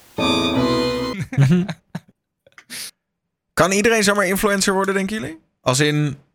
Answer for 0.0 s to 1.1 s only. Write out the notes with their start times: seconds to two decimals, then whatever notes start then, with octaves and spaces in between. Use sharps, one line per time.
0.18 A1 E2 C4 E4 A4 D6 D#6
0.56 C2 B2 B4 C6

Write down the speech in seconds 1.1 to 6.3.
weet. Kan iedereen zomaar influencer worden, denken jullie? Als in,